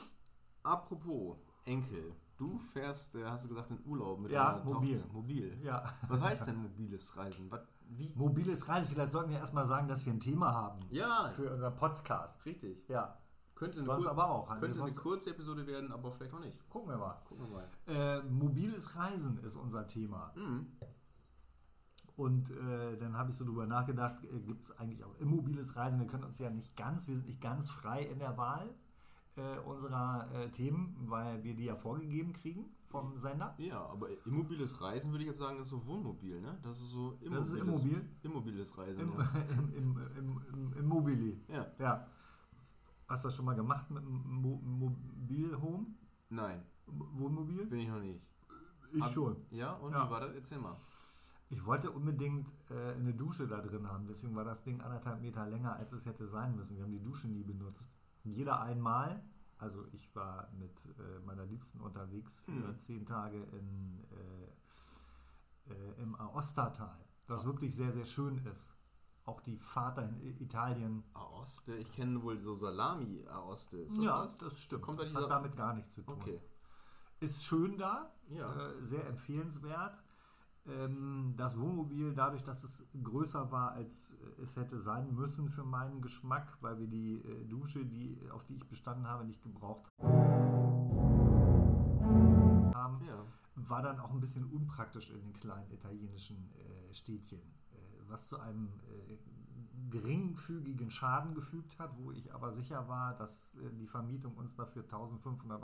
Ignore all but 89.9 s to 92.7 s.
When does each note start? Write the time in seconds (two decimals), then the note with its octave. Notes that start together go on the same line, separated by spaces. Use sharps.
90.04 B2 D3 D#3 G3
90.92 F1 B1 F2 A#2 C#3
92.01 F1 B1 G2 A#2 F#3 A3